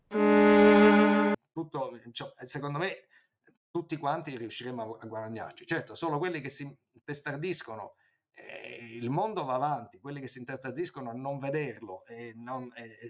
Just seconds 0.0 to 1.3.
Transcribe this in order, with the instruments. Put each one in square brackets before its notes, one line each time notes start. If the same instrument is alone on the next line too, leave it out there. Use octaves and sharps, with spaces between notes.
[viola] G#3 D4